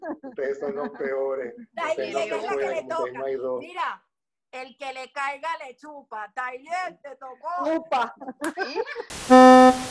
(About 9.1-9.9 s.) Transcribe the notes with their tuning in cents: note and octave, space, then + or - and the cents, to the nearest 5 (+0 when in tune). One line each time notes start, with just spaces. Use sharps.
C4 -40